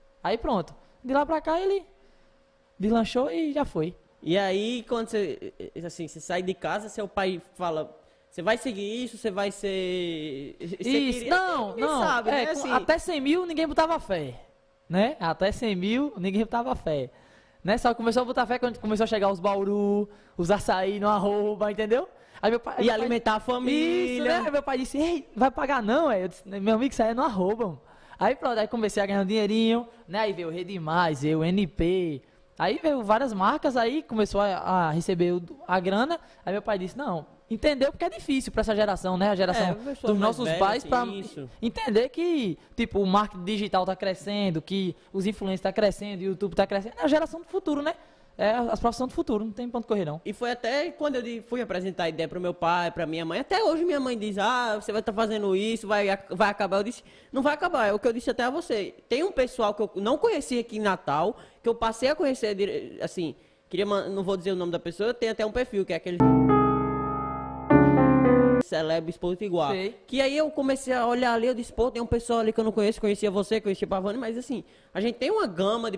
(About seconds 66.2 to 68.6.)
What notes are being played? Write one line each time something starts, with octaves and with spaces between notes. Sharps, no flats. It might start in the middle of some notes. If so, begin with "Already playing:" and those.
Already playing: C2 C3 D#3 A4
G#4
C#2 C#3 F3 D4
C4
B3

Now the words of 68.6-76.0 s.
Celeb Exposto Igual. Sei. Que aí eu comecei a olhar ali, eu disse, pô, tem um pessoal ali que eu não conheço, conhecia você, conhecia Pavani, mas assim, a gente tem uma gama de